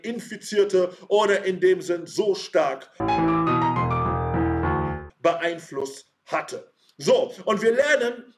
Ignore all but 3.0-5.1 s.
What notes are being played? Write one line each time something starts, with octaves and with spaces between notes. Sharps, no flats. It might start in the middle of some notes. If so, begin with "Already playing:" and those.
Already playing: A1
G#5
E3
D6
B2 D#6
A#5
E1 C6
D6
E1
E2
D2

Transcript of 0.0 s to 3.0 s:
infizierte oder in dem Sinn so stark